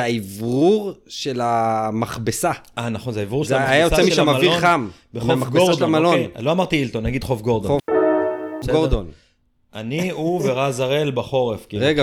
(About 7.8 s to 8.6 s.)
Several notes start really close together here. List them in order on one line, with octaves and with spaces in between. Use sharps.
A4 F#4 D#4